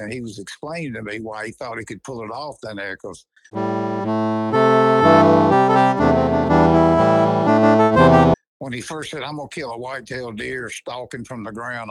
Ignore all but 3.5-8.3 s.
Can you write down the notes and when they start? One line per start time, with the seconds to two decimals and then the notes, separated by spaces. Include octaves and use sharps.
3.54 A2 G3
4.03 A2 A3
4.52 C3 A3 A4
5.02 G2 E3 A3
5.50 C3 G3 G4
5.69 A4
5.75 G4
5.99 E2 C3 A3 D4
6.15 C4
6.32 D4
6.48 E2 E3 G3 D4
6.73 E4
6.97 A2 E3 G3
7.46 A2 A3 D4
7.62 D4
7.79 A4
7.95 E2 C3 E3 C5
8.12 G4